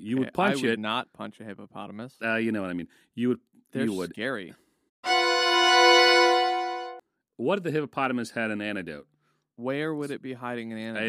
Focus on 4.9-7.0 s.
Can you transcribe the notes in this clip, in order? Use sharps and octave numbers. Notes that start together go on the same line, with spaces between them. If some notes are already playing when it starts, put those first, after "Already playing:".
F4 B4 F#5